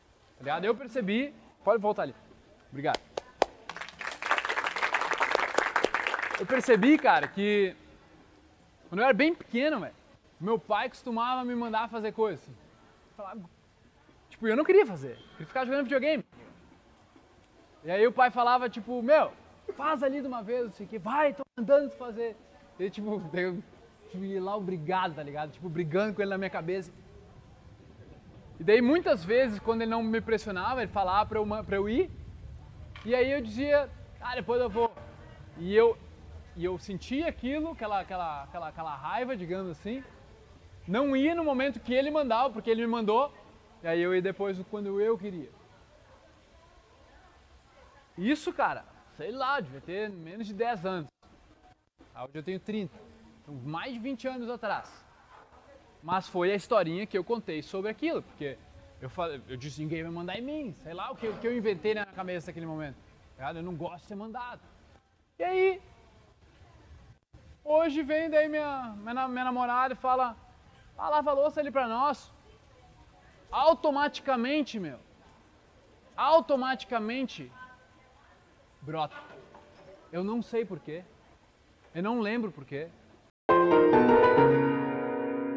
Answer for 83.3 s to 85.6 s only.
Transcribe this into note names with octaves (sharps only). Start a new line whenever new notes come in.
F3 C5 C6
D#4 A#4 A#5
B2 A4 A5
A#4 A#5
B3
B4 B5
C#3 A#4 A#5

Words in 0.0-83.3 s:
Tá ligado? Eu percebi. Pode voltar ali. Obrigado. Eu percebi, cara, que quando eu era bem pequeno, meu pai costumava me mandar fazer coisas. Assim. Falava, tipo, eu não queria fazer. Eu queria ficar jogando videogame. E aí o pai falava, tipo, meu, faz ali de uma vez, não sei o que, vai, tô mandando fazer. E tipo, eu tipo, ia lá obrigado, tá ligado? Tipo, brigando com ele na minha cabeça. E daí muitas vezes, quando ele não me pressionava, ele falava pra eu, eu ir. E aí eu dizia, ah, depois eu vou. E eu, e eu sentia aquilo, aquela, aquela, aquela, aquela raiva, digamos assim. Não ia no momento que ele mandava, porque ele me mandou. E aí eu ia depois quando eu queria. Isso, cara, sei lá, devia ter menos de 10 anos. Hoje eu tenho 30. Então, mais de 20 anos atrás. Mas foi a historinha que eu contei sobre aquilo, porque eu, falei, eu disse, ninguém vai mandar em mim, sei lá o que, o que eu inventei na cabeça naquele momento. Tá eu não gosto de ser mandado. E aí, hoje vem daí minha, minha, minha namorada e fala, ah, lava a louça ali pra nós. Automaticamente, meu, automaticamente brota. Eu não sei porquê. Eu não lembro porquê.